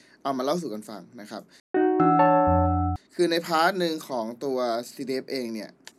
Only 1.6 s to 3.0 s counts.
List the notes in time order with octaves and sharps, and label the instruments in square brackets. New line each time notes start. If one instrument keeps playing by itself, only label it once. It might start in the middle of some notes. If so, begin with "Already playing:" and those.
[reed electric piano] D#4 F#4
[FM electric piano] E3 [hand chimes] D4 F#5 E6
[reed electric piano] C#5 A5
[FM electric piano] F2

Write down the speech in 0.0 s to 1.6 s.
เอามาเล่าสู่กันฟังนะครับ